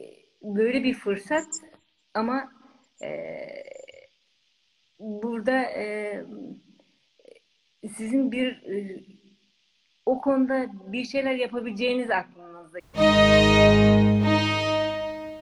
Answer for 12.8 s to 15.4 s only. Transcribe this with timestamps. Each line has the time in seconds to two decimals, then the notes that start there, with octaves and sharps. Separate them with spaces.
12.96 G#1 G#2 D#3 G#3 D#4 D#5
14.23 D#4 D#5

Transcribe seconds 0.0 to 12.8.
böyle bir fırsat ama e, burada e, sizin bir e, o konuda bir şeyler yapabileceğiniz aklınıza